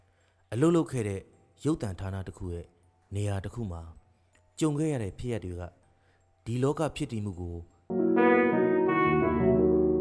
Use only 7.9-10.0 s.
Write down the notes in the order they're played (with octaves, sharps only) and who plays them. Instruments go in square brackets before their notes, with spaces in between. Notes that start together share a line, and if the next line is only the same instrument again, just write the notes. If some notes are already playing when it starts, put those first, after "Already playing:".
Already playing: [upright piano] F#3 A#3 A#4
E4
[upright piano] A#3 [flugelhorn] B3
[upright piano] A#4
[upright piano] F#3 [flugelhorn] D#4
[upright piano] E4
[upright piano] D#3 [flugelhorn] F#4
[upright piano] D#2
[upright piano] D#2 [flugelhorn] E4
[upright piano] F#3
D#3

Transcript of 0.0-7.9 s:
အလုတ်လုတ်ခဲ့တဲ့ရုပ်တံဌာနတစ်ခုရဲ့နေရာတစ်ခုမှာကြုံခဲ့ရတဲ့ဖြစ်ရပ်တွေကဒီလောကဖြစ်တည်မှုကို